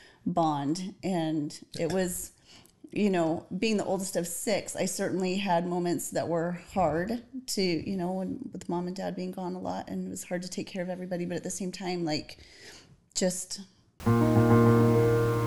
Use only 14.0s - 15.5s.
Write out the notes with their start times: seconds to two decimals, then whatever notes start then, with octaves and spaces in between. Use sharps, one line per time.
14.06 A#2
14.21 D#4
14.35 A#2
14.50 A#2
14.65 A#2
14.80 D#4
14.95 A#3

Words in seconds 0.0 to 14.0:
bond, and it was. You know, being the oldest of six, I certainly had moments that were hard to, you know, when, with mom and dad being gone a lot, and it was hard to take care of everybody. But at the same time, like, just